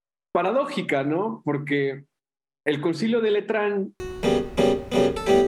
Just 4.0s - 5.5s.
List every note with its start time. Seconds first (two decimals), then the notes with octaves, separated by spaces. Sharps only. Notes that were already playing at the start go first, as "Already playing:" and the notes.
Already playing: F#4
4.23 F#2 C#3 G3 B3
4.58 F#2 C#3 G3 B3
4.92 F#2 C#3 G3 B3
5.17 A4
5.26 A2 G3 B3 G4